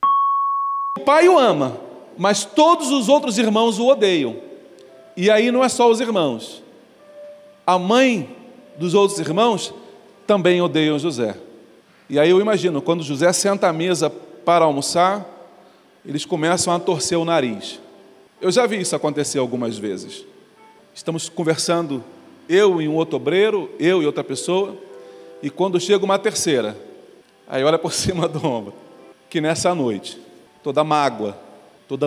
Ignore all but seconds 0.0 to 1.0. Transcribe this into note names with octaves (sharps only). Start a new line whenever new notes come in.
C#6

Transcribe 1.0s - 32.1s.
pai o ama, mas todos os outros irmãos o odeiam. E aí não é só os irmãos, a mãe dos outros irmãos também odeiam José. E aí eu imagino, quando José senta à mesa para almoçar, eles começam a torcer o nariz. Eu já vi isso acontecer algumas vezes. Estamos conversando, eu e um outro obreiro, eu e outra pessoa, e quando chega uma terceira, Aí olha por cima do ombro. Que nessa noite, toda mágoa, toda